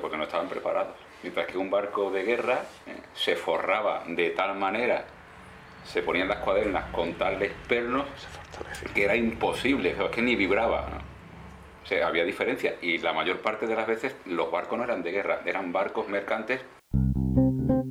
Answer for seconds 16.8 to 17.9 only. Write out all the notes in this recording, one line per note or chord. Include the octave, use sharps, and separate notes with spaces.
C2
C2
C3 C4
D2
C4